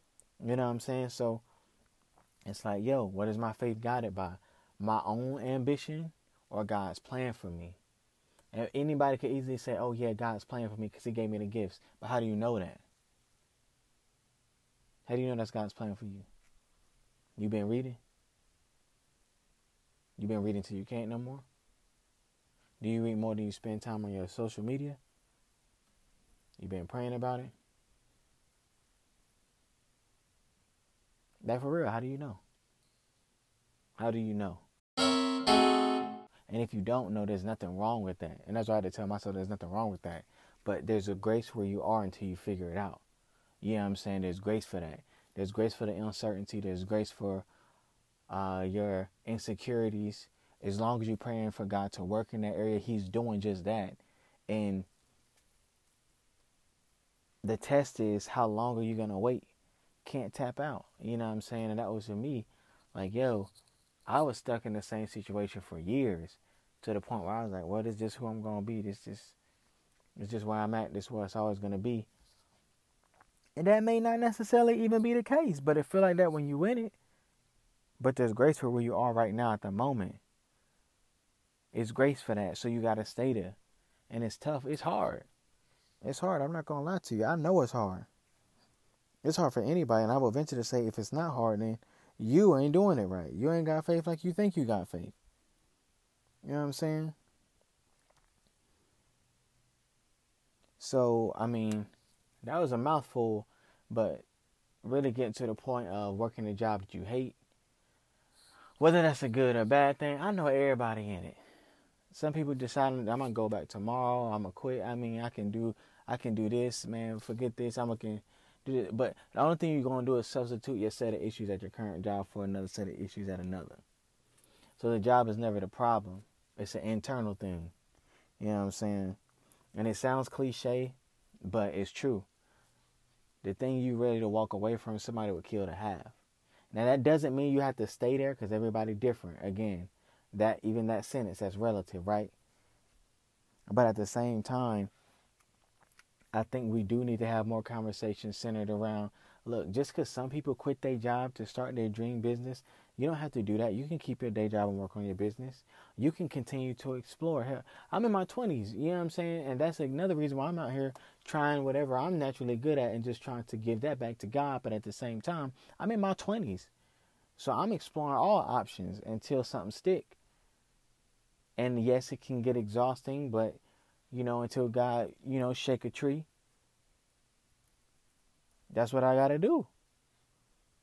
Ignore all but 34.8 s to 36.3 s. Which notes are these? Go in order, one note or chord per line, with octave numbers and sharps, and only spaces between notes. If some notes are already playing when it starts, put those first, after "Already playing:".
C4 A#4 C#5 E5 B5
A3 C4 D#4 F#4 G#4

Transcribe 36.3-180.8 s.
And if you don't know, there's nothing wrong with that. And that's why I had to tell myself there's nothing wrong with that. But there's a grace where you are until you figure it out. What I'm saying? There's grace for that. There's grace for the uncertainty. There's grace for uh, your insecurities, as long as you're praying for God to work in that area, He's doing just that. And the test is how long are you gonna wait? Can't tap out. You know what I'm saying? And that was for me. Like, yo, I was stuck in the same situation for years to the point where I was like, well, this is just who I'm gonna be. This just it's just where I'm at. This is where it's always gonna be. And that may not necessarily even be the case, but it feel like that when you win it. But there's grace for where you are right now at the moment. It's grace for that. So you got to stay there. And it's tough. It's hard. It's hard. I'm not going to lie to you. I know it's hard. It's hard for anybody. And I will venture to say if it's not hard, then you ain't doing it right. You ain't got faith like you think you got faith. You know what I'm saying? So, I mean, that was a mouthful, but really getting to the point of working a job that you hate whether that's a good or bad thing, I know everybody in it. Some people deciding I'm gonna go back tomorrow. I'm gonna quit. I mean, I can do, I can do this, man. Forget this. I'm gonna do it. But the only thing you're gonna do is substitute your set of issues at your current job for another set of issues at another. So the job is never the problem. It's an internal thing. You know what I'm saying? And it sounds cliche, but it's true. The thing you're ready to walk away from, somebody would kill to have. Now that doesn't mean you have to stay there because everybody different. Again, that even that sentence that's relative, right? But at the same time, I think we do need to have more conversations centered around look, just because some people quit their job to start their dream business, you don't have to do that. You can keep your day job and work on your business. You can continue to explore. Hell, I'm in my 20s, you know what I'm saying? And that's another reason why I'm out here trying whatever I'm naturally good at and just trying to give that back to God. But at the same time, I'm in my 20s. So I'm exploring all options until something stick. And yes, it can get exhausting, but you know, until God, you know, shake a tree. That's what I got to do.